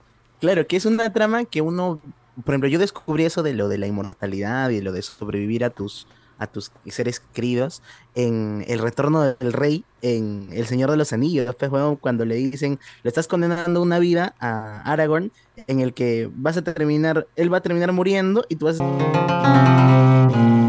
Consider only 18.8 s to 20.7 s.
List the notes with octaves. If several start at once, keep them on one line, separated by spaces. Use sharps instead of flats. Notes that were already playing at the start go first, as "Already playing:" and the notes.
Already playing: C#3 F3
D#3
F3
F3
C3 C#4
C4
F3
G3
G3
A#2 G#3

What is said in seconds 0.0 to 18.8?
Claro, que es una trama que uno, por ejemplo, yo descubrí eso de lo de la inmortalidad y lo de sobrevivir a tus a tus seres queridos en El Retorno del Rey, en El Señor de los Anillos, pues, weón, cuando le dicen, le estás condenando una vida a Aragorn en el que vas a terminar, él va a terminar muriendo y tú vas a